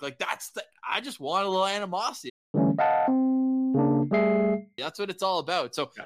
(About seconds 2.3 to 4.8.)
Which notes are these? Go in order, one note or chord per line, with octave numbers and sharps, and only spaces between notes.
D3 E3 G3 A3 C#4
D#5 F5 F#5 A5
C4
C#3 A#3 D4
G3 A3 G#4 E5 C7